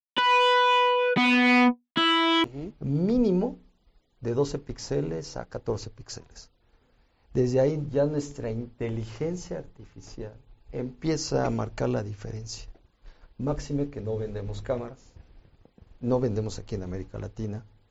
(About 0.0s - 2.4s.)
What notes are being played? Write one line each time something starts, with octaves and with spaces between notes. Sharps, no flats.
B4
B3
E4